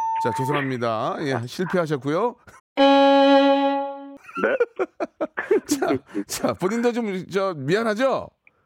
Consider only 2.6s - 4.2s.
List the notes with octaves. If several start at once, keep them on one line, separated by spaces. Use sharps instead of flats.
C#4